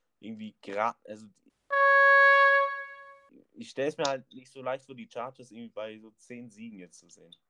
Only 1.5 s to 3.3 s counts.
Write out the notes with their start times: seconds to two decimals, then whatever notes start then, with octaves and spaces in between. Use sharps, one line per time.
1.72 C#5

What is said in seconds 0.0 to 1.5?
Irgendwie gerade, also